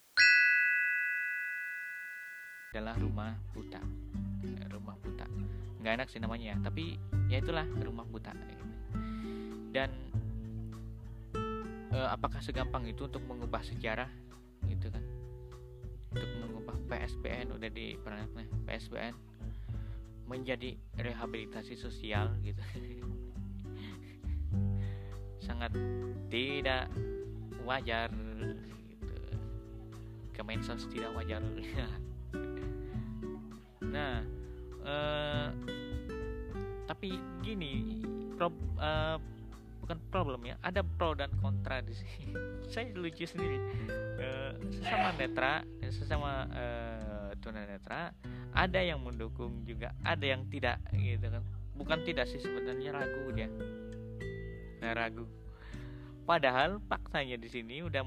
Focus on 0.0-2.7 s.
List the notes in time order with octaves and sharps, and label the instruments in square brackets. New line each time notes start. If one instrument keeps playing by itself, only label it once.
[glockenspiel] F#6 G#6 B6 D#7 E7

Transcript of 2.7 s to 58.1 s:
adalah rumah buta. Rumah buta. Nggak enak sih namanya ya tapi ya itulah rumah buta. Dan e, apakah segampang itu untuk mengubah sejarah? Gitu kan. Untuk mengubah PSBN udah di nih PSBN menjadi rehabilitasi sosial gitu. Sangat tidak wajar Kemensos tidak wajar nah uh, tapi gini pro, uh, bukan problem ya ada pro dan kontra di sini. Saya lucu sendiri. Uh, sesama netra sesama uh, tunanetra ada yang mendukung juga ada yang tidak gitu kan. Bukan tidak sih sebenarnya ragu dia. Nah ragu padahal faktanya di sini udah